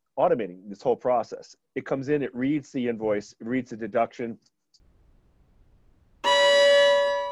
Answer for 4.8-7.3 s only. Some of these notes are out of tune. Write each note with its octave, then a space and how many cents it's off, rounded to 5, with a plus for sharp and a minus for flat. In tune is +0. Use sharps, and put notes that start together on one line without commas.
C#5 +45 B5 -15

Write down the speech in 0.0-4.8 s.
automating this whole process. It comes in, it reads the invoice, it reads the deduction,